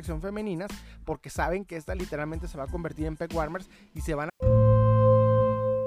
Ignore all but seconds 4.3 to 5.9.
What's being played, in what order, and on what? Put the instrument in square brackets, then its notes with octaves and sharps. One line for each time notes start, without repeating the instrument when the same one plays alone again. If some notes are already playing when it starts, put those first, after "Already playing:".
[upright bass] A1 A2 [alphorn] C5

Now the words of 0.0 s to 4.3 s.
acción femeninas porque saben que esta literalmente se va a convertir en peg warmers y se van